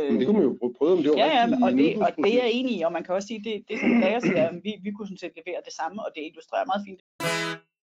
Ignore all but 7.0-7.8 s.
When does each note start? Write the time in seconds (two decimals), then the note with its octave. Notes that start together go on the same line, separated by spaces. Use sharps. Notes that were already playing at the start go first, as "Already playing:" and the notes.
7.20 E4
7.23 E3
7.27 G#3